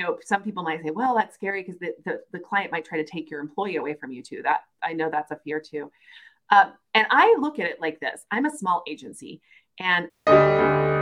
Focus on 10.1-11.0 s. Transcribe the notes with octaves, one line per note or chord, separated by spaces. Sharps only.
D2 D3 G3 D#5
D2 D3 G3